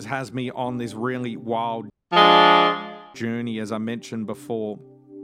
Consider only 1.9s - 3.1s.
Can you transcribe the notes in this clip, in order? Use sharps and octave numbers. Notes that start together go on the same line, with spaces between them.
F3 G#3 D4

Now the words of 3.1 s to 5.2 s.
journey, as I mentioned before.